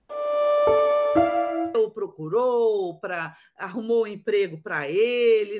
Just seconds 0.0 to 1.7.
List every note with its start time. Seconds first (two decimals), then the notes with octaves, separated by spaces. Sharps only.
0.16 D5
0.67 A4
1.15 E4 E5 F5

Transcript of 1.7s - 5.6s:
o procurou, para arrumou um emprego para ele.